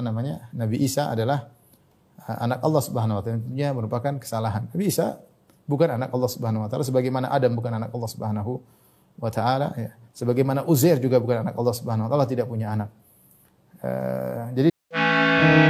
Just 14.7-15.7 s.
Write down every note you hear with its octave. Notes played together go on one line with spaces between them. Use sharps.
E3 A3 C#4
D#3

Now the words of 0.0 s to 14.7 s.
namanya Nabi Isa adalah uh, anak Allah Subhanahu wa taala. Tentunya merupakan kesalahan. Nabi Isa bukan anak Allah Subhanahu wa taala sebagaimana Adam bukan anak Allah Subhanahu wa taala ya. Sebagaimana Uzair juga bukan anak Allah Subhanahu wa taala tidak punya anak. Eh, jadi